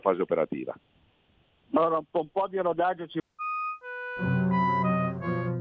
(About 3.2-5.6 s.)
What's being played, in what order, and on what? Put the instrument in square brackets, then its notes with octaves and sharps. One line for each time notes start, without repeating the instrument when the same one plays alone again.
[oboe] D#6
B4
[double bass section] F#2 C3 F#3
[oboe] B5
D#5
[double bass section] B2 F3 [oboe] C#5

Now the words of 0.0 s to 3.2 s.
fase operativa. Allora, un po', di rodaggio ci